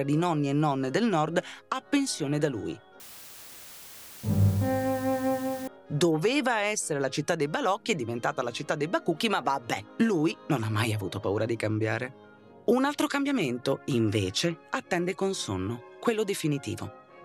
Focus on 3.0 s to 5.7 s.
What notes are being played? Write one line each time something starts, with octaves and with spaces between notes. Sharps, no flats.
G#1 G2
C4